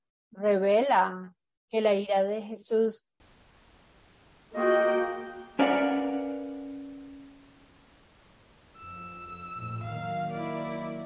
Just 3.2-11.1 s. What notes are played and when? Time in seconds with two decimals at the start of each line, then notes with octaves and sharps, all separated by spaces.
4.55 A#3 F4 F#4 G#4 D#5 G5
5.59 C#4 A#4 B4 D5 F5 F#5
8.78 F2 E6
9.54 A#1 F2 A2
9.84 D#3 F#3 A#3 F5
10.32 E4 D5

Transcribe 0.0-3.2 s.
revela que la ira de Jesús